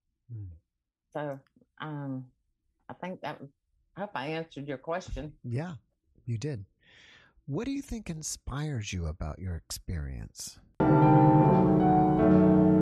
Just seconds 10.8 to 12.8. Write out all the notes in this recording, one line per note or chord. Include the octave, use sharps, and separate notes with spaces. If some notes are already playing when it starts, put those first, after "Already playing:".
Already playing: D2 C3 D#3 G3 A#3 A5
G5
D#2 D#3 F#3 A3
F#5
F#2 D#3 A3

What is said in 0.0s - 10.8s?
Mm. So um, I think that I hope I answered your question. Yeah, you did. What do you think inspires you about your experience?